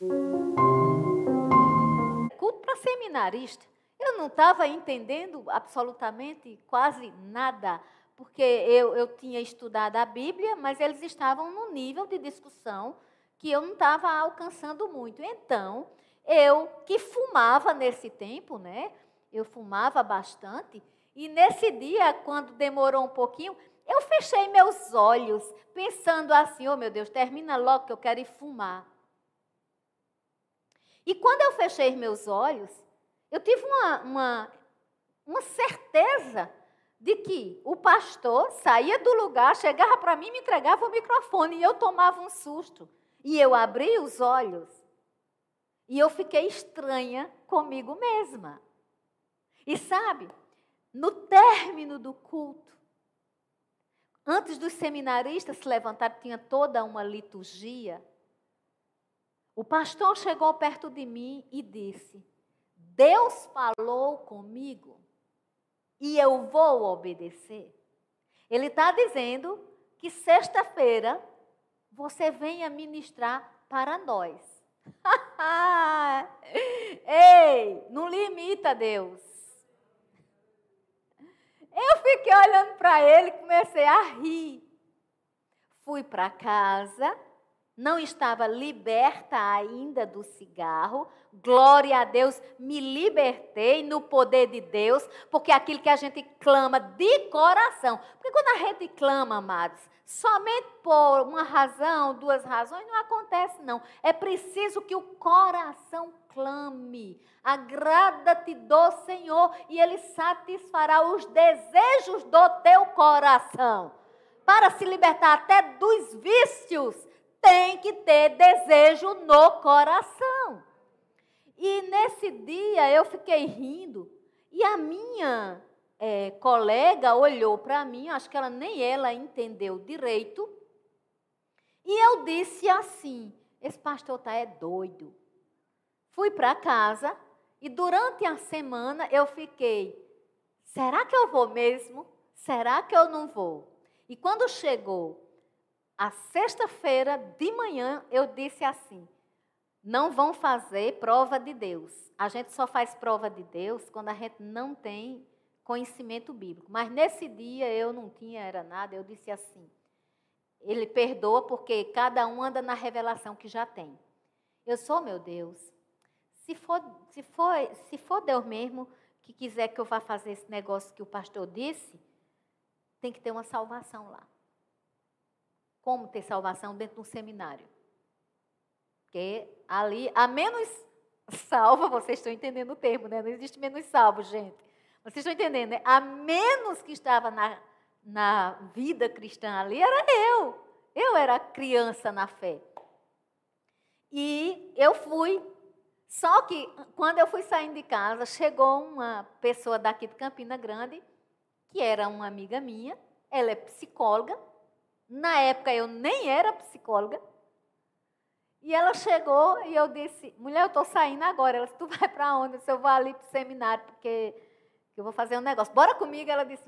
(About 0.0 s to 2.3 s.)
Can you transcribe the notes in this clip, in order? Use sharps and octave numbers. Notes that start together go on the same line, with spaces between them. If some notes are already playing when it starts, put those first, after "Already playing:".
Already playing: F#3
C#4
F4
C3 C6
D#3
F#3
C4
D#2 C6
D#3
A#3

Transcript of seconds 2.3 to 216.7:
culto para seminarista. Eu não estava entendendo absolutamente quase nada, porque eu, eu tinha estudado a Bíblia, mas eles estavam num nível de discussão que eu não estava alcançando muito. Então, eu que fumava nesse tempo, né? Eu fumava bastante, e nesse dia, quando demorou um pouquinho, eu fechei meus olhos, pensando assim: oh meu Deus, termina logo que eu quero ir fumar. E quando eu fechei meus olhos, eu tive uma, uma, uma certeza de que o pastor saía do lugar, chegava para mim, me entregava o microfone e eu tomava um susto. E eu abri os olhos e eu fiquei estranha comigo mesma. E sabe, no término do culto, antes dos seminaristas se levantarem, tinha toda uma liturgia. O pastor chegou perto de mim e disse: Deus falou comigo e eu vou obedecer. Ele está dizendo que sexta-feira você venha ministrar para nós. Ei, não limita Deus. Eu fiquei olhando para ele e comecei a rir. Fui para casa, não estava liberta ainda do cigarro. Glória a Deus, me libertei no poder de Deus, porque é aquilo que a gente clama de coração. Porque quando a gente clama, amados, somente por uma razão, duas razões, não acontece, não. É preciso que o coração clame. Agrada-te do Senhor e Ele satisfará os desejos do teu coração. Para se libertar até dos vícios, tem que ter desejo no coração. E nesse dia eu fiquei rindo e a minha é, colega olhou para mim, acho que ela nem ela entendeu direito, e eu disse assim: esse pastor tá é doido. Fui para casa e durante a semana eu fiquei: será que eu vou mesmo? Será que eu não vou? E quando chegou a sexta-feira de manhã, eu disse assim: não vão fazer prova de Deus. A gente só faz prova de Deus quando a gente não tem conhecimento bíblico. Mas nesse dia eu não tinha era nada, eu disse assim: Ele perdoa porque cada um anda na revelação que já tem. Eu sou meu Deus. Se for, se for, se for Deus mesmo que quiser que eu vá fazer esse negócio que o pastor disse, tem que ter uma salvação lá como ter salvação dentro de um seminário. Porque ali, a menos salva, vocês estão entendendo o termo, né? Não existe menos salvo, gente. Vocês estão entendendo, né? A menos que estava na, na vida cristã ali, era eu. Eu era criança na fé. E eu fui. Só que, quando eu fui saindo de casa, chegou uma pessoa daqui de Campina Grande, que era uma amiga minha. Ela é psicóloga. Na época eu nem era psicóloga. E ela chegou e eu disse: mulher, eu estou saindo agora. Ela disse: tu vai para onde? Eu eu vou ali para o seminário, porque eu vou fazer um negócio. Bora comigo. Ela disse: